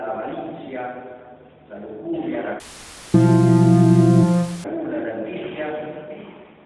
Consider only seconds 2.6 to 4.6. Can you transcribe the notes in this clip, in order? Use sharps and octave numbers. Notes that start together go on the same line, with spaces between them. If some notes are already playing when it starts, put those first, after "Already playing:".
B2 F3 F#3 E4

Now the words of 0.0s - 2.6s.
la avaricia, la lujuria, la